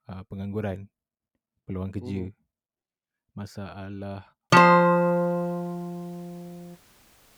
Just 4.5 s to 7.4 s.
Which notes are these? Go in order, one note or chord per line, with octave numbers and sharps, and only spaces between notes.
F3 C5